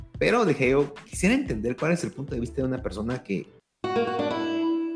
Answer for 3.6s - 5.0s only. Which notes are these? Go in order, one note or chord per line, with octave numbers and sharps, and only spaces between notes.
F#4
A#3
F#4
D4
E4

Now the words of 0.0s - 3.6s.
Pero dije yo, quisiera entender cuál es el punto de vista de una persona que